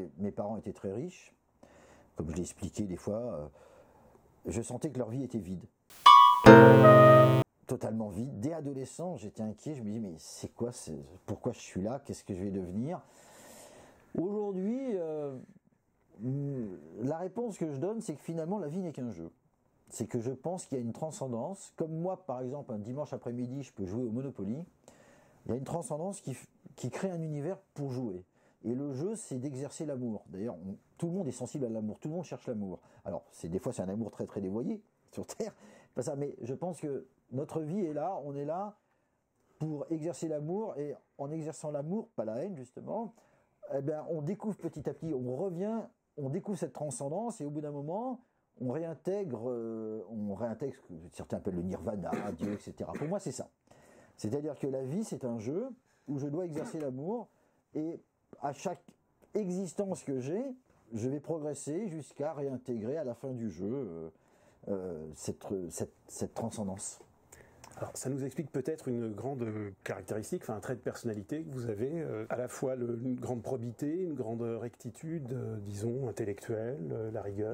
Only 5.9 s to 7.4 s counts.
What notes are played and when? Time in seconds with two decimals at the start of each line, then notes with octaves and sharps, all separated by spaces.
6.06 B5 C#6 D6
6.46 A2 C3 A#4 C5
6.84 D#5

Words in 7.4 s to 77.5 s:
totalement vide. Dès adolescent, j'étais inquiet, je me dis mais c'est quoi, pourquoi je suis là, qu'est-ce que je vais devenir? Aujourd'hui, euh, la réponse que je donne, c'est que finalement la vie n'est qu'un jeu. C'est que je pense qu'il y a une transcendance. Comme moi, par exemple, un dimanche après-midi, je peux jouer au Monopoly. Il y a une transcendance qui, qui crée un univers pour jouer. Et le jeu, c'est d'exercer l'amour. D'ailleurs, tout le monde est sensible à l'amour, tout le monde cherche l'amour. Alors, c'est des fois, c'est un amour très très dévoyé sur Terre, pas ça. Mais je pense que notre vie est là, on est là pour exercer l'amour, et en exerçant l'amour, pas la haine justement, eh bien, on découvre petit à petit, on revient, on découvre cette transcendance, et au bout d'un moment, on réintègre, euh, on réintègre ce que certains appellent le nirvana, Dieu, etc. Pour moi, c'est ça. C'est-à-dire que la vie, c'est un jeu où je dois exercer l'amour et à chaque existence que j'ai, je vais progresser jusqu'à réintégrer à la fin du jeu euh, euh, cette, cette, transcendance. Alors, ça nous explique peut-être une grande caractéristique, enfin un trait de personnalité que vous avez, euh, à la fois une grande probité, une grande rectitude, disons, intellectuelle, la rigueur.